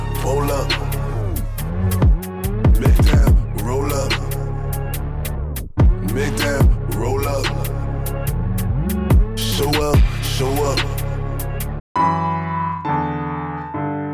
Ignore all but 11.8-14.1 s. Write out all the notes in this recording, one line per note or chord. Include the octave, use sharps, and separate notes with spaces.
F#2 E3 B5
E2 D3 A5
G2 D3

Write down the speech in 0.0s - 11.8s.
pull up. Down, roll up. Down, roll up. Show up, show up.